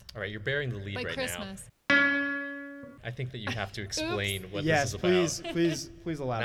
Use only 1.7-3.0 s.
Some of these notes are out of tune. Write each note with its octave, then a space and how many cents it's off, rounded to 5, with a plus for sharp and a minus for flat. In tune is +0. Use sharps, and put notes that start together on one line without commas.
C#4 +25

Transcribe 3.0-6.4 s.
now. I think that you have to explain what yes, this is about. please, about. please, please elaborate.